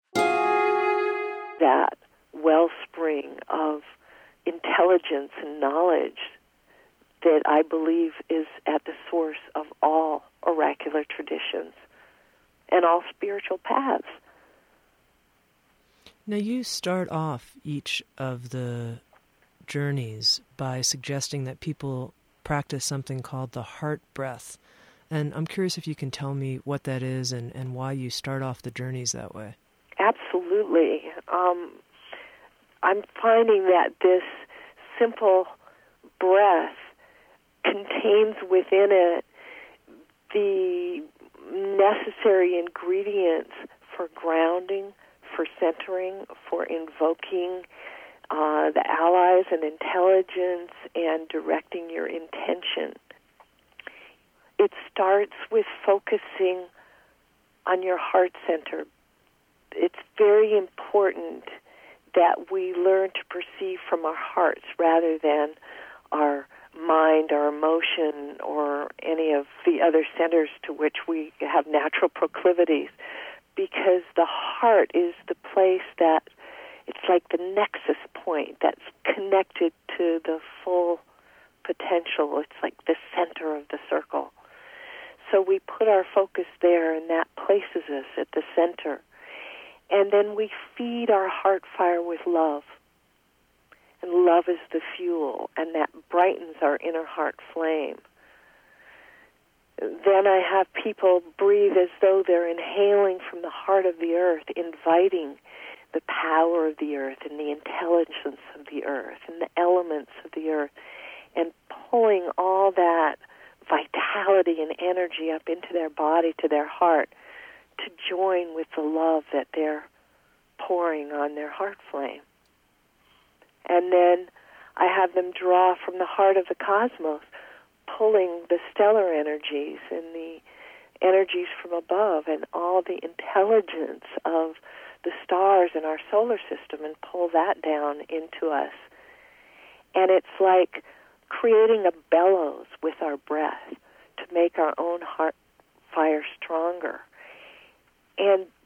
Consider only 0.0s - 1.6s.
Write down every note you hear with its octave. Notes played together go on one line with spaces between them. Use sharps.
F4 F#4 G#4 G#5